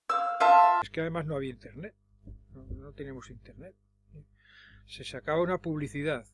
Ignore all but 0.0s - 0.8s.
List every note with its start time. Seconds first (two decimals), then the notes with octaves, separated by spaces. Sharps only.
0.09 F5 E6
0.40 F4 E5 A5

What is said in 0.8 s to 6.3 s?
es que además no había internet, no, teníamos internet se sacaba una publicidad.